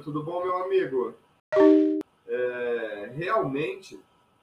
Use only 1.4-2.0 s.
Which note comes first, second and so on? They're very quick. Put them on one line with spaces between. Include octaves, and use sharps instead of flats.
D#5 G4 D#4